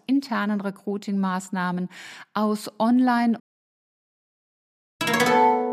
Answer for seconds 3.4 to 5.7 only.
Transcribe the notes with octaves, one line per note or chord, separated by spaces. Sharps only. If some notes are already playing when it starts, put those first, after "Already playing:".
E4
A#3
C#5
B3
A4